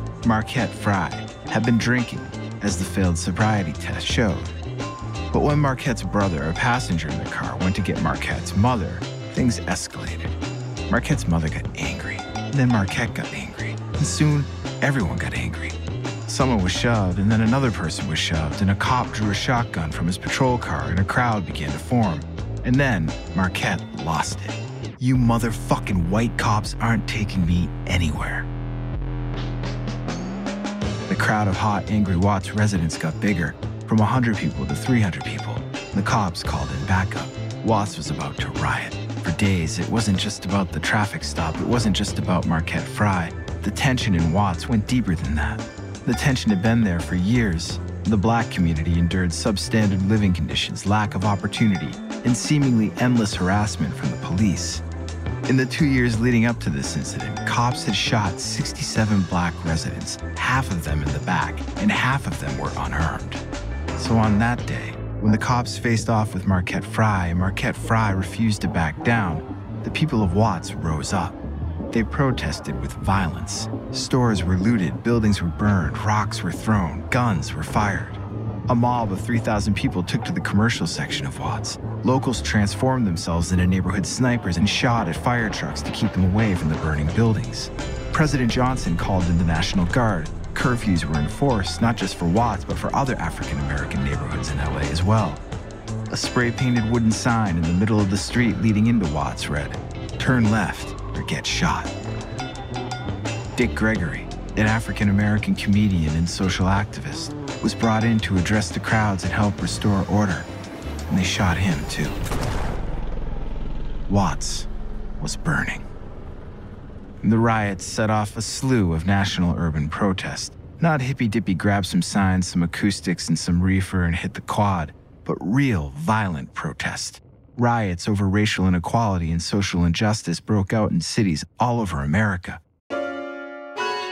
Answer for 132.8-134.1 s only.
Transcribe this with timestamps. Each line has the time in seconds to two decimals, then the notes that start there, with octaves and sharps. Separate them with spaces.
132.90 C#4 F4 D5
133.76 F#4 G#4 C#5 B5 F#6